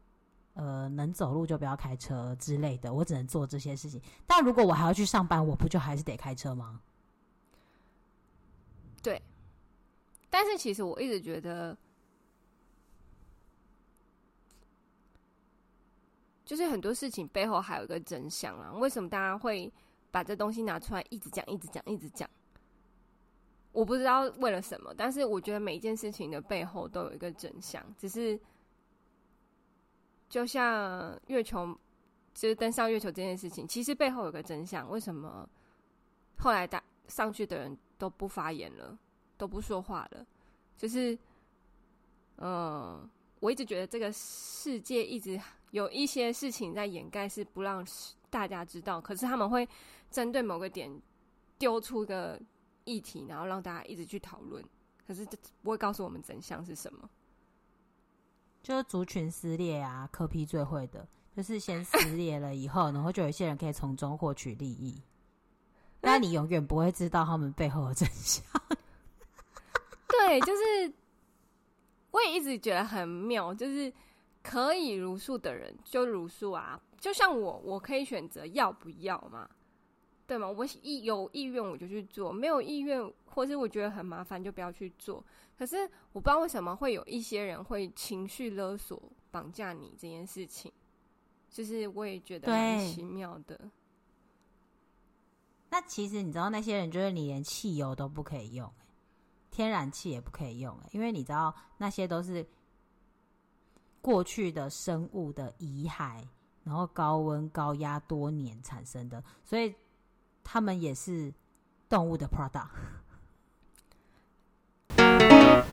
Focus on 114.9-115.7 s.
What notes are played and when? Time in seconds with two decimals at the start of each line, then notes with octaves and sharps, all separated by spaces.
114.98 F#3 A#3
115.20 A3
115.30 C#4 D#4
115.41 B2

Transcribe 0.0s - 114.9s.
呃，能走路就不要开车之类的，我只能做这些事情。但如果我还要去上班，我不就还是得开车吗？对。但是其实我一直觉得，就是很多事情背后还有一个真相啊。为什么大家会把这东西拿出来一直讲、一直讲、一直讲？我不知道为了什么，但是我觉得每一件事情的背后都有一个真相。只是就像月球，就是登上月球这件事情，其实背后有个真相。为什么后来打上去的人都不发言了？都不说话了，就是，嗯，我一直觉得这个世界一直有一些事情在掩盖，是不让大家知道。可是他们会针对某个点丢出个议题，然后让大家一直去讨论。可是这不会告诉我们真相是什么，就是族群撕裂啊。柯批最会的就是先撕裂了以后，然后就有一些人可以从中获取利益，那你永远不会知道他们背后的真相。对，就是我也一直觉得很妙，就是可以如数的人就如数啊，就像我，我可以选择要不要嘛，对吗？我意有意愿我就去做，没有意愿或是我觉得很麻烦就不要去做。可是我不知道为什么会有一些人会情绪勒索、绑架你这件事情，就是我也觉得很奇妙的。那其实你知道，那些人就是你连汽油都不可以用，天然气也不可以用，因为你知道那些都是过去的生物的遗骸，然后高温高压多年产生的，所以他们也是 动物的 product。